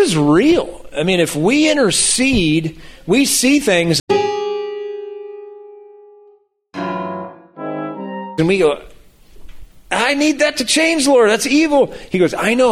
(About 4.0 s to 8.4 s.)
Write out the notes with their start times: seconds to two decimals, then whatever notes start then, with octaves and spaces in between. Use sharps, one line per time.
4.09 G4 G#4
6.74 F#2 A2 E3 F#3 F4
7.56 D#3 G#3 C4 C#4 D#4 E4
7.95 G3 C4 A#5